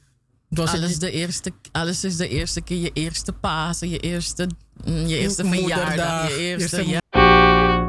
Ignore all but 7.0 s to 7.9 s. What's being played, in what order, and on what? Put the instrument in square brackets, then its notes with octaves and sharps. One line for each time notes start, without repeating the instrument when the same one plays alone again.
[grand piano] A#1 [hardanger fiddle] F#4 [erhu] G4